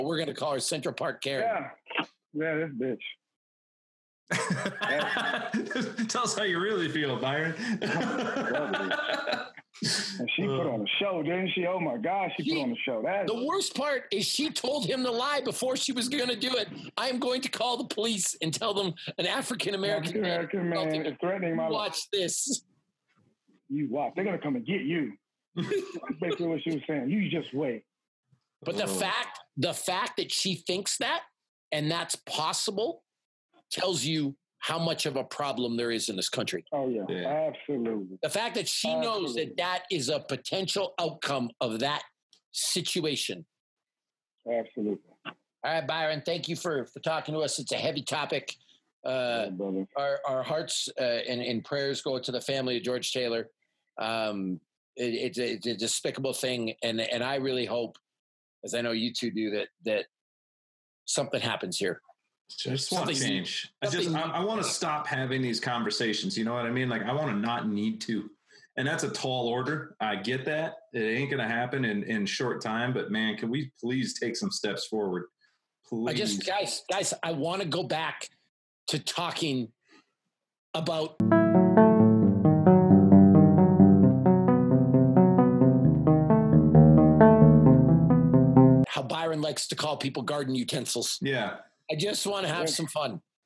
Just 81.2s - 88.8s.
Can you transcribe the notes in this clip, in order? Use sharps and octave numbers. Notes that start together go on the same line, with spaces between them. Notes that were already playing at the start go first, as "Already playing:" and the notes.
Already playing: A2 F#3 A3 E4
E4
F#3
A3
A2
G2
D#3
F#3
G2
G2
D#3
F#3
G2
C3
F#3
B3
C3
C3
F#3
B3
C3
D#2
D#3
A3
D#2
D#2
D#3
A3
D#2
C3
E3
B3
C3
C3